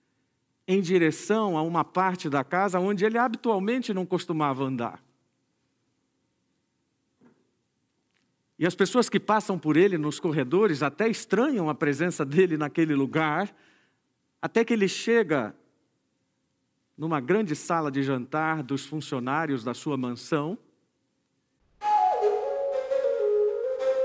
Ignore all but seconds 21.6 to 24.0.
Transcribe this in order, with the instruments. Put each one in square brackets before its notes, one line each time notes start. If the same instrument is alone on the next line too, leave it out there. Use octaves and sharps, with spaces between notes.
[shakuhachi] G#5
F#5
A#4
G#4
A#4
C#5
C5
C#5
A#4
G#4
A#4
C5
C5